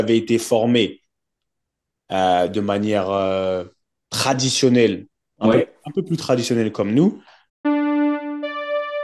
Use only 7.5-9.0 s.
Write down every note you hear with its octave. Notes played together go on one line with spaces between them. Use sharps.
D4
D5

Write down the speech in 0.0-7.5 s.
avais été formé euh, de manière euh, traditionnelle, un, Ouais. peu, un peu plus traditionnelle comme nous,